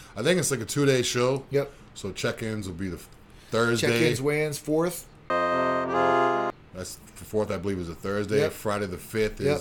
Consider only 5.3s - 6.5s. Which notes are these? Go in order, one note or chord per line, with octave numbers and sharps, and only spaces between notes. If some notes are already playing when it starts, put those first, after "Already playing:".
Already playing: F2 C5 D#5
C3
G4
C3 F4 G#4
G#3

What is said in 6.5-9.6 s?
That's the fourth, I believe, is a Thursday. Yep. Friday the fifth is Yep.